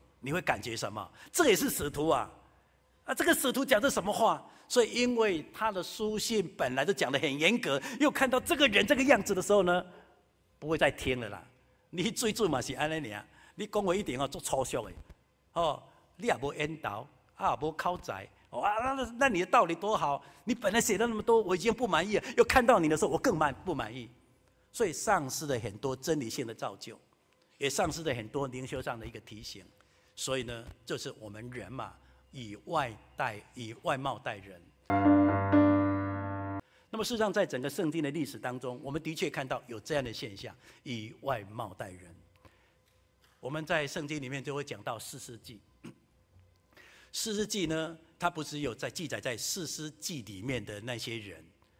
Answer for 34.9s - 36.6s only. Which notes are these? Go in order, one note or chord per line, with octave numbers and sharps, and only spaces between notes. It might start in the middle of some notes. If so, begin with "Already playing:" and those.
Already playing: G2 F5
D4
G2
D4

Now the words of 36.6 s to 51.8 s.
那么事实上，在整个圣经的历史当中，我们的确看到有这样的现象：以外貌待人。我们在圣经里面就会讲到四世纪，四世纪呢，它不只有在记载在四世纪里面的那些人，